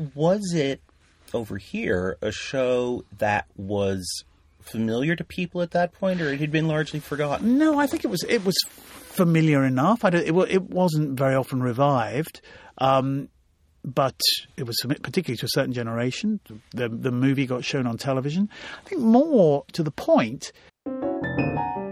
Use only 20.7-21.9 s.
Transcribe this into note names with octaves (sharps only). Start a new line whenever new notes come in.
C4
C#4 E4 F#4 C#5
F1 A6
A1 D#2 D3 C4 D#7 E7
F#5 G#5 A#5
G3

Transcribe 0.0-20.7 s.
Was it over here a show that was familiar to people at that point, or it had been largely forgotten? No, I think it was it was familiar enough. I it, it wasn't very often revived, um, but it was particularly to a certain generation. The the movie got shown on television. I think more to the point.